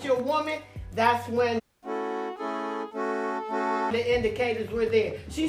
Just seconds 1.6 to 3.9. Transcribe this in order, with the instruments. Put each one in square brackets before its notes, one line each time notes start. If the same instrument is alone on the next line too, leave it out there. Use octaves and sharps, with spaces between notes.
[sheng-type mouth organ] A3 C#4 E4 A4 [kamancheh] F#4
[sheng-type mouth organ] A3 C#4 E4 A4 [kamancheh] G#4
[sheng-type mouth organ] A3 C#4 F#4 [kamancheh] A4
[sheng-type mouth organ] A3 C#4 F#4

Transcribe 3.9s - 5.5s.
the indicators were there. She